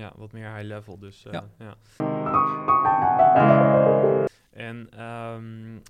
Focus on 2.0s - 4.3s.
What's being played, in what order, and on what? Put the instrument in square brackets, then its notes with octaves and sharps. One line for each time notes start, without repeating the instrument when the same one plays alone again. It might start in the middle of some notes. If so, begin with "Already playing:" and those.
Already playing: [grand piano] C3 D#3 G#3 [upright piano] D6 E6
[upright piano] E6
C#6 D#6
C#6 D#6
G5 A5
F#5 G#5
E5 F#5
[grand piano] C#3 E3 G#3 [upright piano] D#5 F5
[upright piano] D5 E5
C#5 D#5
C5 D5
G#4 A#4
G4 A4